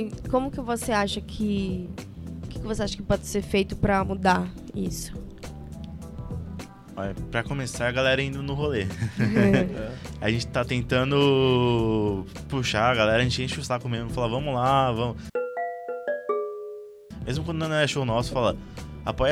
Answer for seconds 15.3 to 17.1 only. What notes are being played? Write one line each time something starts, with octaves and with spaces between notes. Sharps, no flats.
B4
F5
B4
D5
G#4